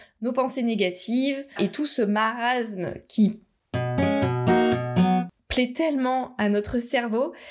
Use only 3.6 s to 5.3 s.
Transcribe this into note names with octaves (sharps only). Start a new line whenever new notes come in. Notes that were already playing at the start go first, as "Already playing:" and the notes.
B2
G#3 C#4
B2
A#3 D#4 F#4
B2
F#3 B3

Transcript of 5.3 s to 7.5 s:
plaît tellement à notre cerveau